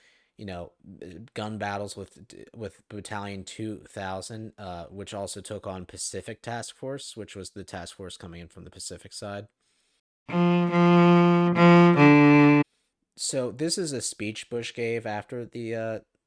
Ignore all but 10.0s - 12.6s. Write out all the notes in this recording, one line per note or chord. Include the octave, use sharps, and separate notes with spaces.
F3
F3
F3
D3